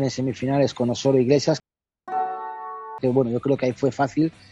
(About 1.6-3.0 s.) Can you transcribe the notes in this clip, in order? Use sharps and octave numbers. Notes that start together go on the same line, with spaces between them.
F#4 A4